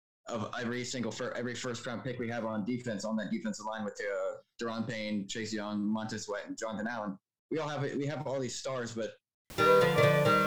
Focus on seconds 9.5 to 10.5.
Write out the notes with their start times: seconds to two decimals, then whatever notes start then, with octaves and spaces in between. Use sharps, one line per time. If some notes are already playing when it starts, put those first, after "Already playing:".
9.58 D#3 G3
9.66 B4
9.81 D3 F3
9.95 D#3 D5
10.03 D3 F3
10.25 D#3 G3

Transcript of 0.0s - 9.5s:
of every single for every first round pick we have on defense on that defensive line with uh, Daron Payne, Chase Young, Montez Sweat, and Jonathan Allen. We all have we have all these stars, but